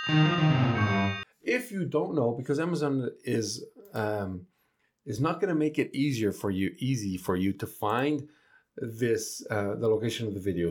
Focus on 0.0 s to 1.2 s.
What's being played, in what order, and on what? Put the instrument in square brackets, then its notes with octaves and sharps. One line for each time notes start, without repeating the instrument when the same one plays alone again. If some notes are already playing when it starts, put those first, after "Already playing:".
Already playing: [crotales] D#6 G6 A#6 F7
[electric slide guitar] D#3
F3
D#3
C3
G#2
A#2
[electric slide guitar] G#2 [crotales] C#6 G6 C#7
[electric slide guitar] G2